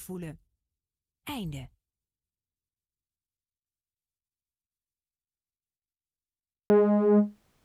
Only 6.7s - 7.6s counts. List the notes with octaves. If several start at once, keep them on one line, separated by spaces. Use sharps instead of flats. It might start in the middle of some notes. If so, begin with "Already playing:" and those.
Already playing: G#3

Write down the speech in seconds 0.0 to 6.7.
voelen. Einde.